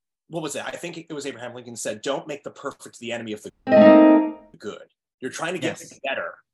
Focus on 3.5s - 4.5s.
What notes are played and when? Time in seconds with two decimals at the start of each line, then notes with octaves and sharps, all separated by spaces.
3.67 C4
3.72 D#5
3.76 A3
3.81 D#4
3.86 A#3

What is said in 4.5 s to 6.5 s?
good. You're trying to get yes. better.